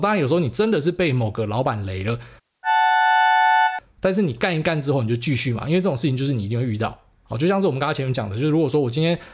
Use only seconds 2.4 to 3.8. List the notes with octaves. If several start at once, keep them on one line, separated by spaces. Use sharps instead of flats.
F#5 A5